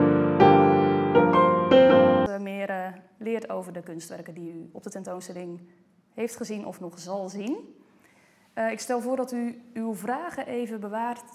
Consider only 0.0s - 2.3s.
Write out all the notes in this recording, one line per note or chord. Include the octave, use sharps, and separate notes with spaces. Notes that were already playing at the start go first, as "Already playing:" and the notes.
Already playing: G2 D3 F3 A#3 D4
G2 D3 F3 A#3 D4 G4
G2 F3 A#3 A#4
C5 C6
C4 C5
G2 F3 A#3 C4 C5